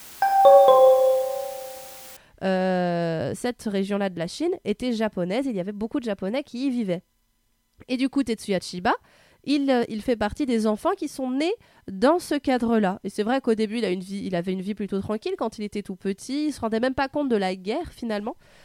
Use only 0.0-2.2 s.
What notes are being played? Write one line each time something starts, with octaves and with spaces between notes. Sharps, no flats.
G5
C#5
C5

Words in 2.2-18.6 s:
euh, cette région-là de la Chine était japonaise. Il y avait beaucoup de Japonais qui y vivaient. Et du coup Tetsuya Chiba, il, euh, il fait partie des enfants qui sont nés dans ce cadre-là. Et c'est vrai qu'au début, il, a une vie, il avait une vie plutôt tranquille quand il était tout petit. Il se rendait même pas compte de la guerre finalement.